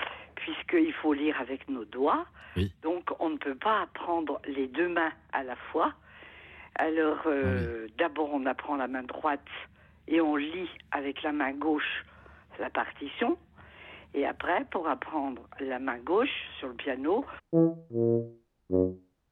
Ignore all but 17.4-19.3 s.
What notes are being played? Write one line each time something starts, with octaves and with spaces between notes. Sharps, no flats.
E3
A#2
F#2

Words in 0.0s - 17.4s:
puisqu'il faut lire avec nos doigts. Oui. Donc on ne peut pas apprendre les deux mains à la fois. Alors euh, d'abord on apprend la main droite et on lit avec la main gauche la partition. Et après, pour apprendre la main gauche sur le piano,